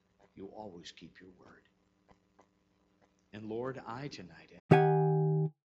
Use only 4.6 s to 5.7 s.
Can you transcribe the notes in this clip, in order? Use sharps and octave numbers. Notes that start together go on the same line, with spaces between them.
D#3 G4 F#5 G#5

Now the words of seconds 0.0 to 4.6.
You always keep your word. And Lord, I tonight